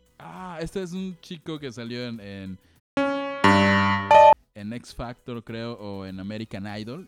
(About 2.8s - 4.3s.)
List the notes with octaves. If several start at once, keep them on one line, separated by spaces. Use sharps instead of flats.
C#4
G2
D5 D#5 A5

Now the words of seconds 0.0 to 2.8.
Ah, este es un chico que salió en, en,